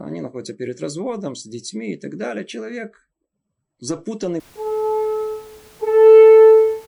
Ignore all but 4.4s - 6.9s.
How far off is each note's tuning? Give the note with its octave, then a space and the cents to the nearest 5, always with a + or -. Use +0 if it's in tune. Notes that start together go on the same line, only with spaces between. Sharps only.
A4 -30
A4 +0